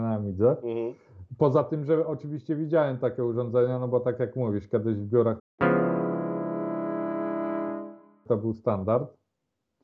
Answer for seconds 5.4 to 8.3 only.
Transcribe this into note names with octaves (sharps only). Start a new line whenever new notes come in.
C#3 F3 G#3 B3 D4 E4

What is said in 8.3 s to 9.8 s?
to był standard.